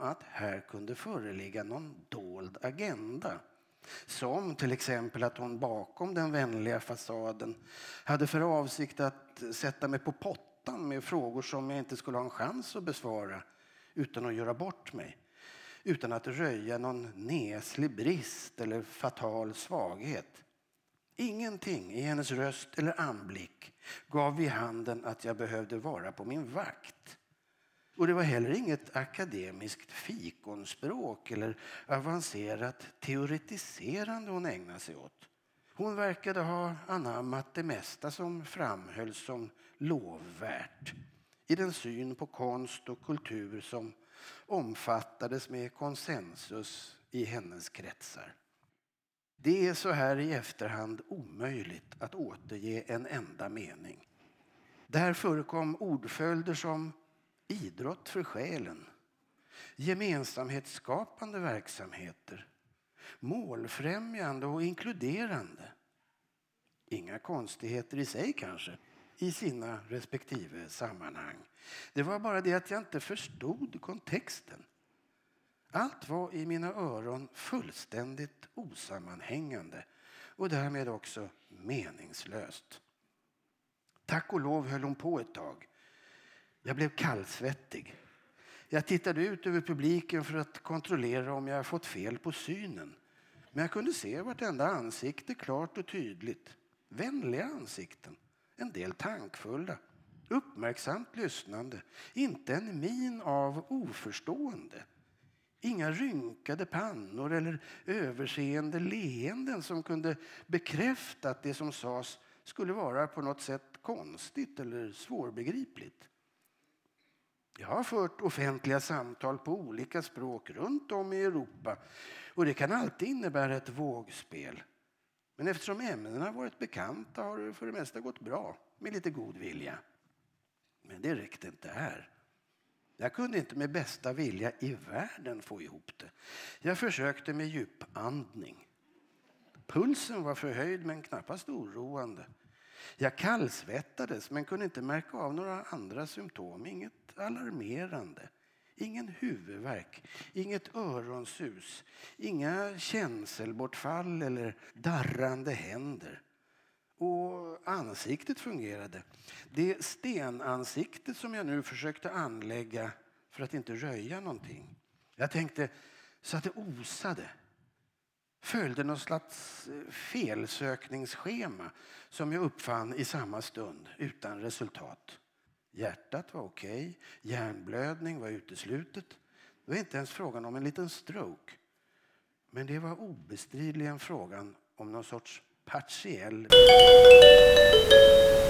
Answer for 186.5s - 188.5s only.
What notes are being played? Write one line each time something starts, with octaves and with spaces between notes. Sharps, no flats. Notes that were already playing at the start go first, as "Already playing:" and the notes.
B4 F#7
F#5 G7
F#7
B4
B4
E7
D5 F#7
D5
D5
A4
C#5 G7